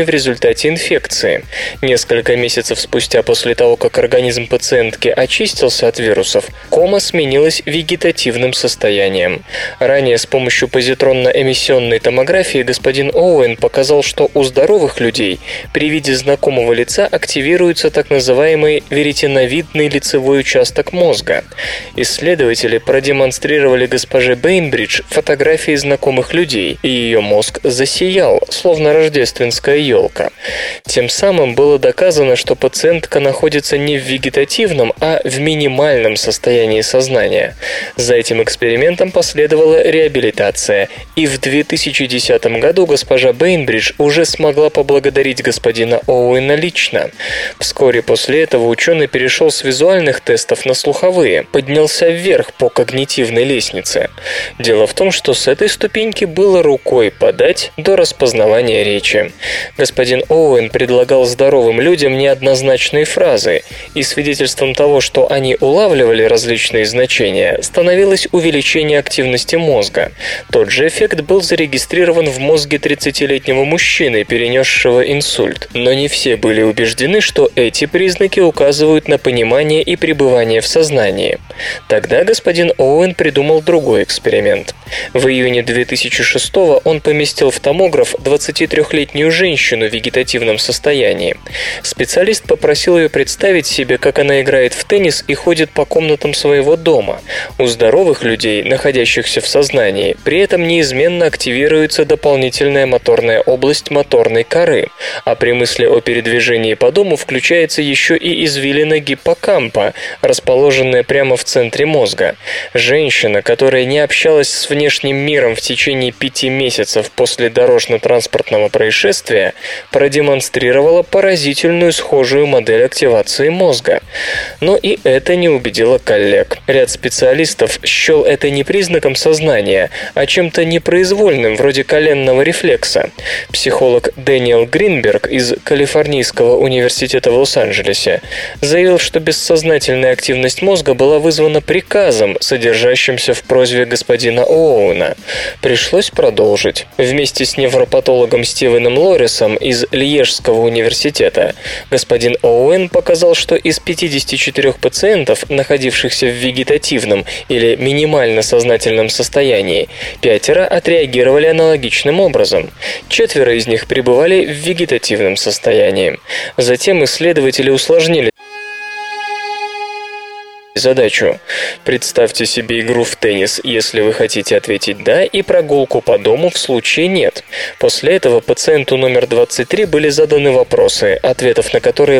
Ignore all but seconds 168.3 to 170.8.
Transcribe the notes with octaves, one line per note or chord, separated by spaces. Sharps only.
G#4 G#5